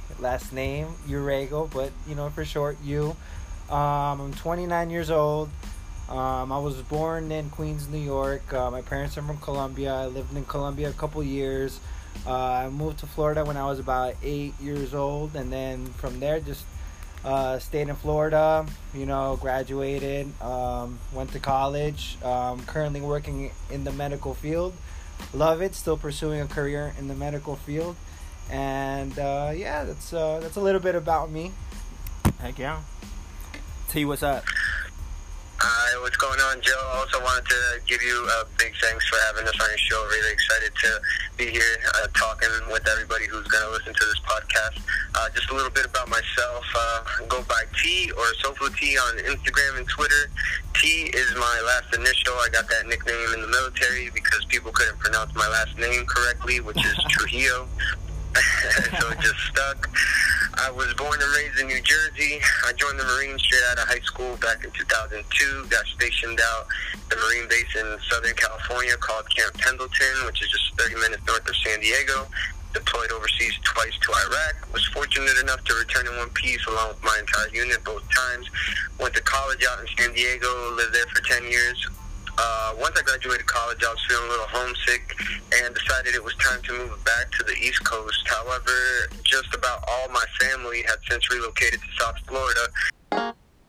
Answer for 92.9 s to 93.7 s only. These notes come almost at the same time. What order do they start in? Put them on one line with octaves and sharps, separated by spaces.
G#4 F#4 A#3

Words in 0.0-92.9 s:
Last name Urego, but you know for short U. Um, I'm 29 years old. Um, I was born in Queens, New York. Uh, my parents are from Colombia. I lived in Colombia a couple years. Uh, I moved to Florida when I was about eight years old, and then from there just uh, stayed in Florida, you know, graduated, um, went to college, um, currently working in the medical field. Love it, still pursuing a career in the medical field. And uh, yeah, that's uh, that's a little bit about me. Heck yeah. T, what's up? What's going on, Joe? I also wanted to give you a big thanks for having us on your show. Really excited to be here uh, talking with everybody who's going to listen to this podcast. Uh, just a little bit about myself. Uh, go by T or Sofla T on Instagram and Twitter. T is my last initial. I got that nickname in the military because people couldn't pronounce my last name correctly, which is Trujillo. so it just stuck. I was born and raised in New Jersey. I joined the Marines straight out of high school back in 2002. Got stationed out the Marine base in Southern California called Camp Pendleton, which is just 30 minutes north of San Diego. Deployed overseas twice to Iraq. Was fortunate enough to return in one piece along with my entire unit both times. Went to college out in San Diego. Lived there for 10 years. Uh, once I graduated college, I was feeling a little homesick and decided it was time to move back to the East Coast. However, just about all my family had since relocated to South Florida,